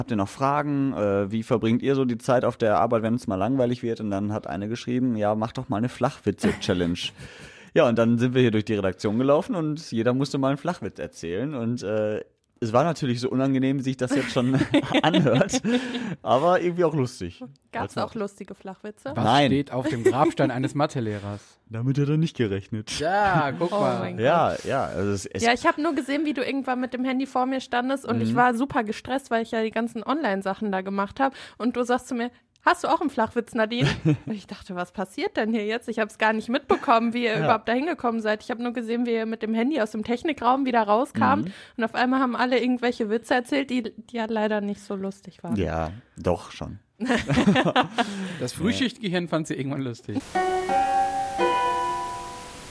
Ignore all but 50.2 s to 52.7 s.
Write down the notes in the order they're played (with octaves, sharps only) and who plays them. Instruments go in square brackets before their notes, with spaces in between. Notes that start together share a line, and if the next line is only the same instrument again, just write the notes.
[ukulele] F#4
[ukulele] C#4 [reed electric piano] G5
[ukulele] F4 B4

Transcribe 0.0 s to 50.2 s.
Habt ihr noch Fragen? Äh, wie verbringt ihr so die Zeit auf der Arbeit, wenn es mal langweilig wird? Und dann hat eine geschrieben, ja, mach doch mal eine Flachwitze-Challenge. ja, und dann sind wir hier durch die Redaktion gelaufen und jeder musste mal einen Flachwitz erzählen. Und äh, es war natürlich so unangenehm, wie sich das jetzt schon anhört, aber irgendwie auch lustig. Gab es auch lustige Flachwitze? Was Nein. steht auf dem Grabstein eines Mathelehrers? Damit hat er nicht gerechnet. Ja, guck Oh mal. Ja, ja, also es, es Ja, ich habe nur gesehen, wie du irgendwann mit dem Handy vor mir standest und Mhm. ich war super gestresst, weil ich ja die ganzen Online-Sachen da gemacht habe. Und du sagst zu mir, hast du auch einen Flachwitz, Nadine? und ich dachte, was passiert denn hier jetzt? Ich habe es gar nicht mitbekommen, wie ihr überhaupt da hingekommen seid. Ich habe nur gesehen, wie ihr mit dem Handy aus dem Technikraum wieder rauskamt. Mhm. Und auf einmal haben alle irgendwelche Witze erzählt, die, die ja leider nicht so lustig waren. ja, doch schon. Das Frühschichtgehirn fand sie irgendwann lustig.